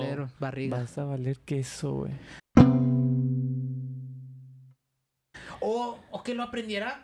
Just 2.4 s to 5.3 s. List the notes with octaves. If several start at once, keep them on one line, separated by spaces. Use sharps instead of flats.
C3 B3 C4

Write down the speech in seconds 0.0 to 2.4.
valer barriga. Vas a valer queso, güey.